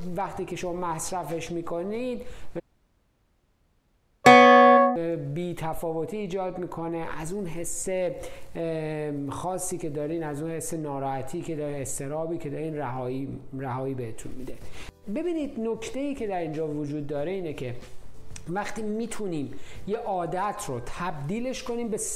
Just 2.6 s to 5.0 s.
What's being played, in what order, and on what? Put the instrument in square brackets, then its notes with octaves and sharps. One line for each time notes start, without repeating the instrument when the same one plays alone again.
[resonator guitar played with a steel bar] B3 [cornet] C#5